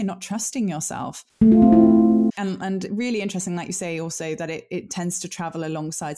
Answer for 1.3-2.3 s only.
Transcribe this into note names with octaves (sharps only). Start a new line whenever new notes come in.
A3
F4
C4
E4